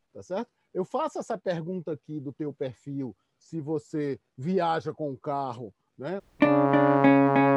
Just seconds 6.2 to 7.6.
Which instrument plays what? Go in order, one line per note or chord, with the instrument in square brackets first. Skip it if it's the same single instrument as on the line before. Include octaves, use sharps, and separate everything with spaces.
[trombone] C#3 [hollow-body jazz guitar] D4
[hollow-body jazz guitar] D4
C#4
C#4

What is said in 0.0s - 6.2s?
tá certo? Eu faço essa pergunta aqui do teu perfil, se você viaja com o carro né?